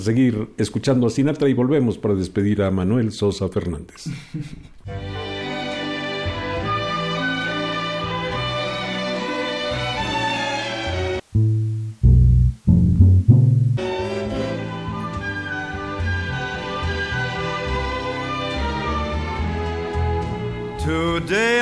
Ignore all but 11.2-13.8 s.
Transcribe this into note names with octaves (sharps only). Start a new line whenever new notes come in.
A2
B1 F2 A3
E1 G2 F3 A3
F#2 A3 C4
A#2 C#3 A3 C4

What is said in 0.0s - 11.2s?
a seguir escuchando a Sinatra y volvemos para despedir a Manuel Sosa Fernández.